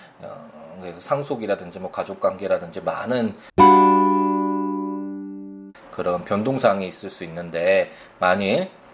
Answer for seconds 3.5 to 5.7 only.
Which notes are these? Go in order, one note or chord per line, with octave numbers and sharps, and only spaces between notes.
G3 D4 F#4 F5 F#5 B5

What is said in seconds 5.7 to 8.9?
그런 변동사항이 있을 수 있는데 만일